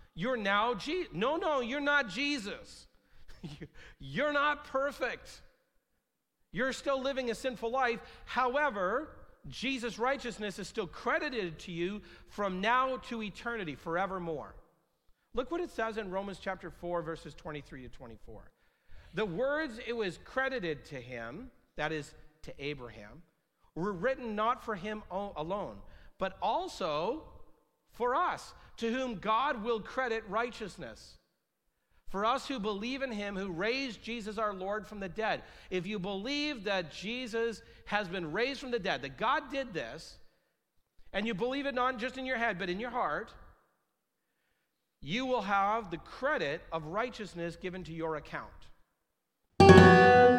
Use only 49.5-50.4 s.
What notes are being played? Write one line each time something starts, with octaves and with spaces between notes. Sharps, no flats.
G4
F#3
B3